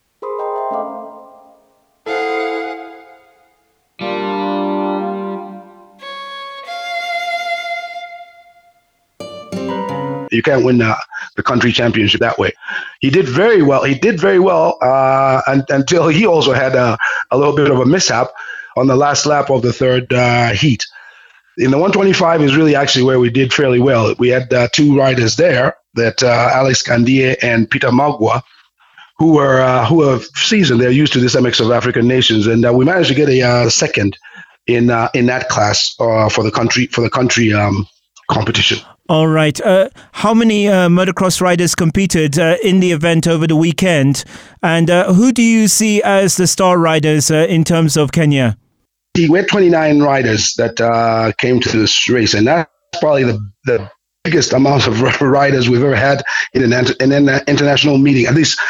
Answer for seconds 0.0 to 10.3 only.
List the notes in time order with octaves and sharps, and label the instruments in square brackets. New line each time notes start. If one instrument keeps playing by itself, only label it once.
[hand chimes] G#4 A#4 C5 B5 C6 D#6
D#5 G5 A#5 C6
C5 E5 G5
A3 C#4 A4 D#5 F5 D6
[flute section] E4 C5 [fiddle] G#4 F#5 [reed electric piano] A4 [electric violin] F5
[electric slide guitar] G3 [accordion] A#3 D4 F4
[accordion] F4
[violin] C#5
F5
[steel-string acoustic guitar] D5
G3 C4
[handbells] B4 A#5 B5
[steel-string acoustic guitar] C#3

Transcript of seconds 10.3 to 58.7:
You can't win uh, the country championship that way. He did very well. He did very well uh, and, until he also had a, a, little bit of a mishap on the last lap of the third uh, heat. In the 125 is really actually where we did fairly well. We had uh, two riders there, that Alex Kandie and Peter Magua who were uh, who are seasoned. They're used to this MX of African nations, and uh, we managed to get a uh, second in uh, in that class uh, for the country for the country um, competition. All right. Uh, how many uh, motocross riders competed uh, in the event over the weekend, and uh, who do you see as the star riders in terms of Kenya? We had 29 riders that came to this race, and that's probably the the biggest amount of riders we've ever had in an, in an international meeting, at least